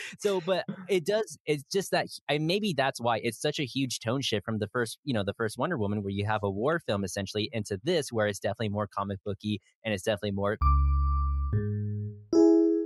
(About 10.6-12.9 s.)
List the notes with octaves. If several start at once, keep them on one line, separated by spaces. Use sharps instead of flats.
C#2 D6
G#2
E4 G#4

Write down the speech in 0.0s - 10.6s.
so, but it does. It's just that, and maybe that's why it's such a huge tone shift from the first, you know, the first Wonder Woman, where you have a war film essentially, into this, where it's definitely more comic booky and it's definitely more.